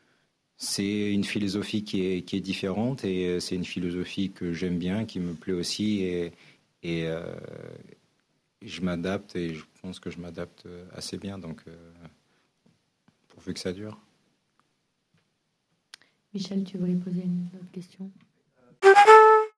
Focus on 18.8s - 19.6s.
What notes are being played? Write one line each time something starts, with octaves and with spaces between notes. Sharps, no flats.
G4
G#5
A4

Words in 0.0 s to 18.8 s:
c'est une philosophie qui est, qui est différente et euh, c'est une philosophie que j'aime bien, qui me plaît aussi et, et euh, je m'adapte et je pense que je m'adapte assez bien. Donc, euh, pourvu que ça dure. Michel, tu voulais poser une autre question?